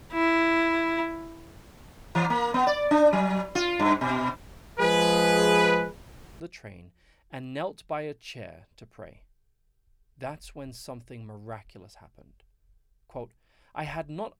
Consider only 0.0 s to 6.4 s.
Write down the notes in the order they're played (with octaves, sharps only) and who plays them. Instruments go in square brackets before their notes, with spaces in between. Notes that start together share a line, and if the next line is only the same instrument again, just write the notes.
[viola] E4
[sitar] E3
A#3
B3
D5
D4
F#3
F4
G2
B2
[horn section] F3 G#3 G#4 B4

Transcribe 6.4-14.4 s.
the train and knelt by a chair to pray. That's when something miraculous happened. Quote, I had not